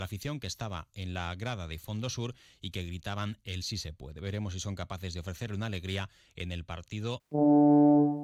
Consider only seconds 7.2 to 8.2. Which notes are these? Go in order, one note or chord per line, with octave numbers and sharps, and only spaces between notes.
D3